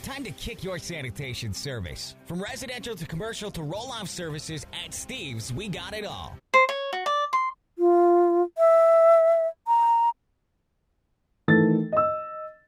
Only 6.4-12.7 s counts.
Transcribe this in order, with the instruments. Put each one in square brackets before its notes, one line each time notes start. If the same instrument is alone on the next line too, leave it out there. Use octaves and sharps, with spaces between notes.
[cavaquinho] C5
C#5
F#4
D5
C6
[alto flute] F4
E5
A#5
[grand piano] D#3 E3 A3 A4 A6
D#5 E6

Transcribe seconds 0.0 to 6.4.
Time to kick your sanitation service. From residential to commercial to roll off services at Steve's, we got it all.